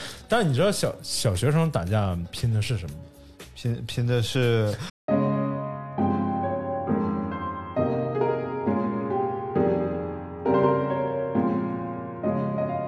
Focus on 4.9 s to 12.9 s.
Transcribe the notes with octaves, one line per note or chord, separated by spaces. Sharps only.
C#3 G#3 C#4 D#5
G2 F3 G#3 C4 G5
C#5
F2 D#3 G#3 C#4
C5
C3 D#3 A#3 D#5
G#4
A#4
A#2 G#3 C#4 G#4
G4
F2 D#3 G3 G#4
C#3 G3 C4 A#4
C5
A#4
C#5
A#2 F3 G#3 C4
C#3 F3 G#3 C#4 D#5
D#5
F5